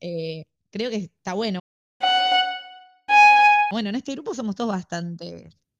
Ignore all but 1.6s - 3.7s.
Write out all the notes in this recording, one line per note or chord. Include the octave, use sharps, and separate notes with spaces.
F#5
G#5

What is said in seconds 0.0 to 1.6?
eh, creo que está bueno.